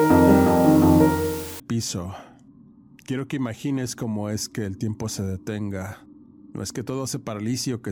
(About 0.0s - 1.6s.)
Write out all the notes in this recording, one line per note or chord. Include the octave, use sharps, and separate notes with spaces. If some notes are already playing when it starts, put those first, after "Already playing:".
Already playing: D#3 A#4
F2
G3
F2
D#3
F2
A#4